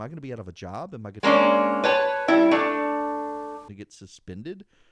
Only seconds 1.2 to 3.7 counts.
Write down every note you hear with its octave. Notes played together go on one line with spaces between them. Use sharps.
G#3 A#3 C#4 D4
B4 C#5 A5
G3 E4
A3 D4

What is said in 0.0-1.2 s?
I going to be out of a job? Am I going